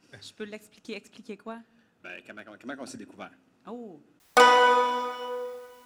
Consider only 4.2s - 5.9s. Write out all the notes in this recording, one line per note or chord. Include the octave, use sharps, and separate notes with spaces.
B3 B4